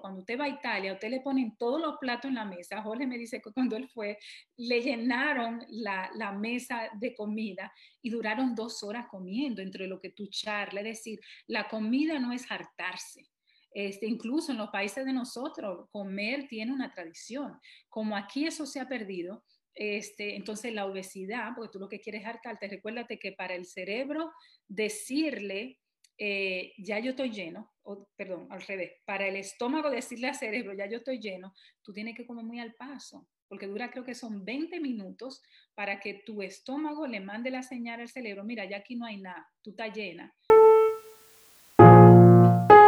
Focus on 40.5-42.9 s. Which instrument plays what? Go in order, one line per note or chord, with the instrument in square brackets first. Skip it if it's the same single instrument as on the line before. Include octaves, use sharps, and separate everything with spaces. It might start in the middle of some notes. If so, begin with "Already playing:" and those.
Already playing: [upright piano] A4
A#2 F3 G#4
G#4